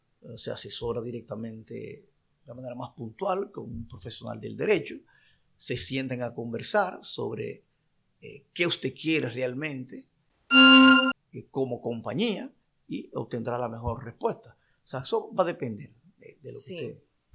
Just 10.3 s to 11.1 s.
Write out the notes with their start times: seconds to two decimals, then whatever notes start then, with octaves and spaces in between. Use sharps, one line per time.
10.52 C4 F6